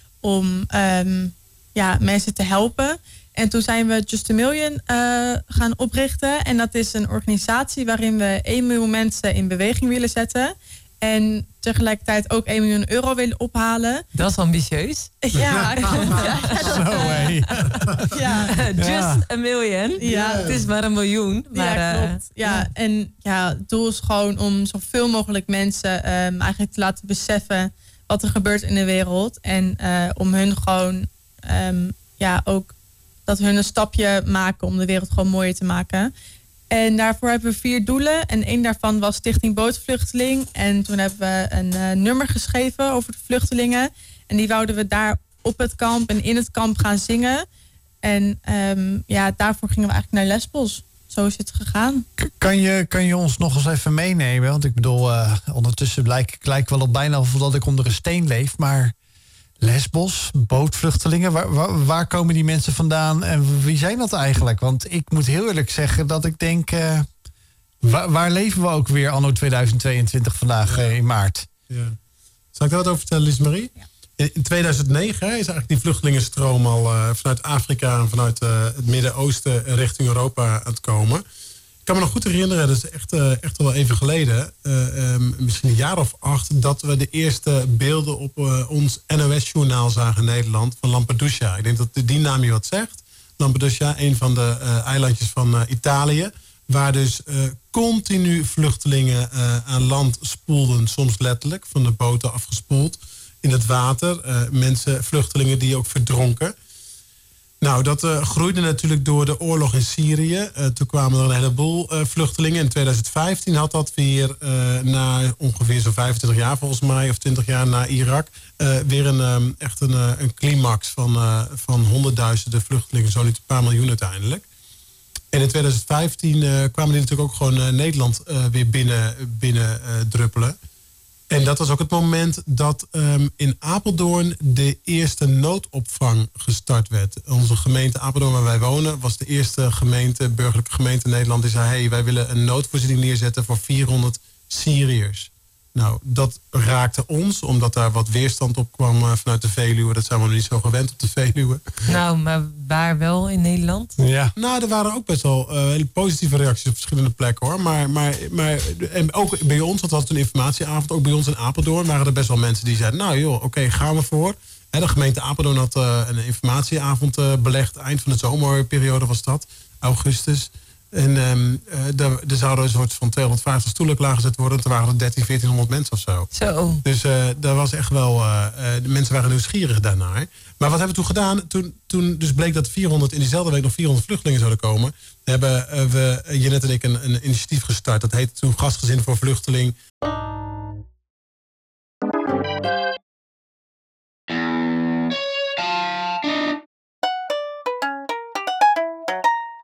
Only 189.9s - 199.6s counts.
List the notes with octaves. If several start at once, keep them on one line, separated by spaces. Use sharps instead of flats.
B1 G#2 D4 D#4
G#3 B3 D4
D4 E4 G#4
G2 D3 E3 C4 C#4 G4
G5 B5
G4 C5 F5 G#5 G6
E2
C#5
F5 A5
D4 D#4
F#5
D5
B4
C#4
A#4
G4
F#5
G#5
E4
F#3
A#5